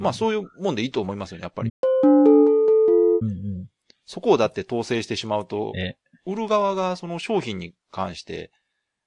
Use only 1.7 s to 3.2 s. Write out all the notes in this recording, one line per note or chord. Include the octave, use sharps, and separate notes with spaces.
C5
D4
A4
A4
A4
F4